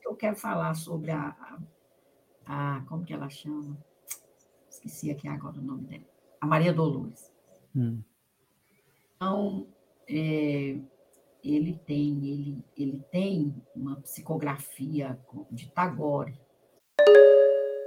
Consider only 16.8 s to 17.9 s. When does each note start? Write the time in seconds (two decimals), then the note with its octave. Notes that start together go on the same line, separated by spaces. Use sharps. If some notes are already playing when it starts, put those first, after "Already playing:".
16.99 D5
17.07 G#4
17.15 C#5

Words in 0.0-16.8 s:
que eu quero falar sobre a, a, a, como que ela chama? Esqueci aqui agora o nome dela. A Maria Dolores. Hum. Então, é, ele tem, ele, ele tem uma psicografia de Tagore,